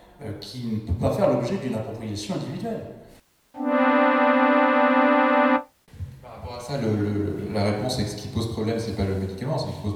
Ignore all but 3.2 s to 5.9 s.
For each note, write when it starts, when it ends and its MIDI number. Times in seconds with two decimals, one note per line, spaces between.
3.57 5.56 59
3.57 5.56 60
3.57 5.56 62